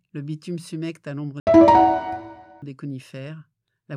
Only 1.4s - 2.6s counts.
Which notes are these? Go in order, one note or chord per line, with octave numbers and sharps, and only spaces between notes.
E5
E4
D5
A#5
F#5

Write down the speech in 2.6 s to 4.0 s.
des conifères, la